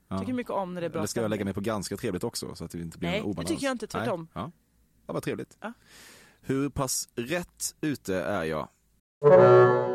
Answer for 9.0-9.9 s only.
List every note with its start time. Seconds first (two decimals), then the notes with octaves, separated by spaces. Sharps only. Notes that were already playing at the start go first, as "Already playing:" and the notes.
9.24 D3
9.30 F#3
9.35 B2